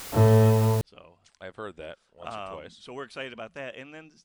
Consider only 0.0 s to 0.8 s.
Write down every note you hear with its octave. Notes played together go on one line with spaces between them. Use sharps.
A2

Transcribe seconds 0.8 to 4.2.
So I've heard that once um, or twice. So we're excited about that. And then